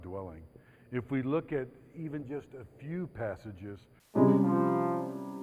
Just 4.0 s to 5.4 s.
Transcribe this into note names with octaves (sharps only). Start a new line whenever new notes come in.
C3 G3 G#3 C#4
F3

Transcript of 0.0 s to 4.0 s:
dwelling. If we look at even just a few passages,